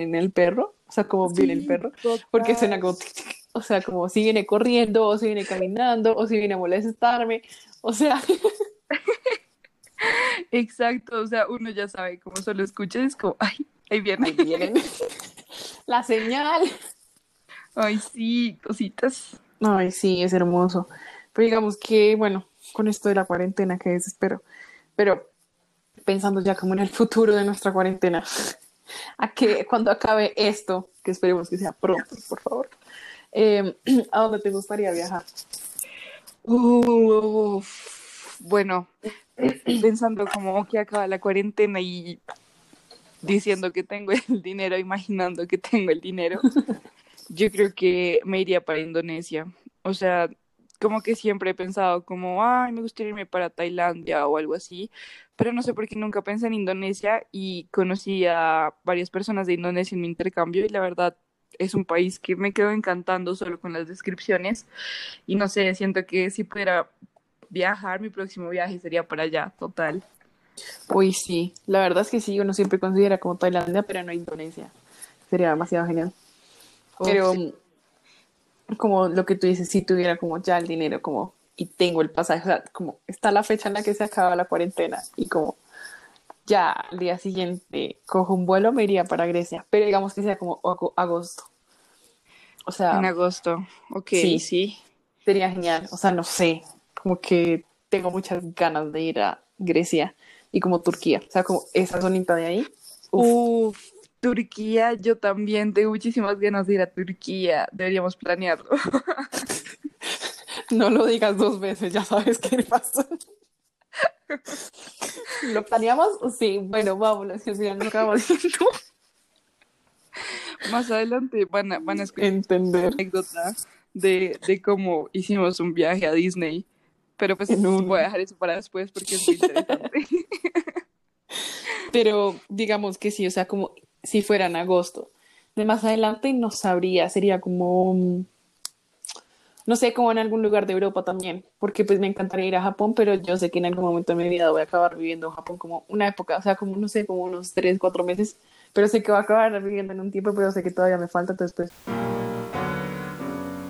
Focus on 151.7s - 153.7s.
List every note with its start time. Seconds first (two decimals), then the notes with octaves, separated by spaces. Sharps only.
151.87 B1 A#2 G3 A#3
152.53 D#2 D3 F#3 B3
153.18 F#2 C#3 F#3 B3 D4